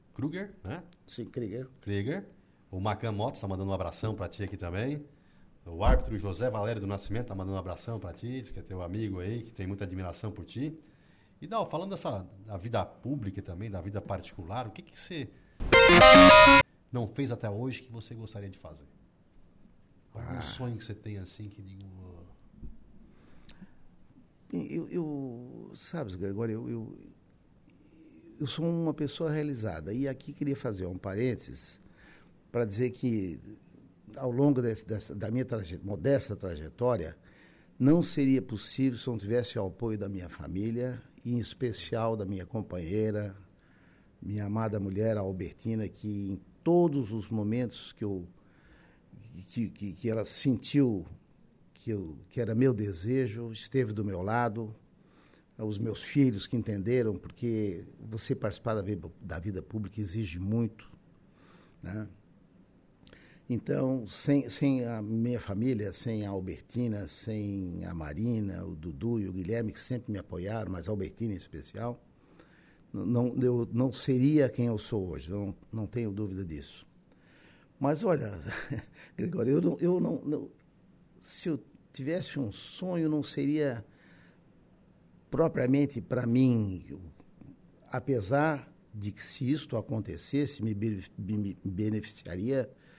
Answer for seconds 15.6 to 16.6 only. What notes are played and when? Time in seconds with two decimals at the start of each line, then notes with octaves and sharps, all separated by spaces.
15.74 A#4 C5
15.89 A2 F3 F4
16.01 C5 D#5 G5
16.14 F#3 C#4
16.29 C#5 B5
16.47 C#4